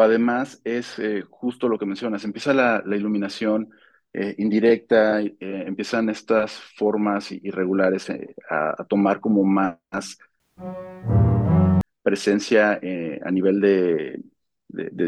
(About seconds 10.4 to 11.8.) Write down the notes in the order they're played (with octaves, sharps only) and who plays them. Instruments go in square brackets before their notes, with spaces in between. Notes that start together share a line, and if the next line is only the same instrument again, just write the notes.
[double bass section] F#3
E2 G2 A#2
F#2 E3 F#3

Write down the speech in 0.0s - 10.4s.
además es justo lo que mencionas, empieza la, iluminación indirecta, empiezan estas formas irregulares a, tomar como más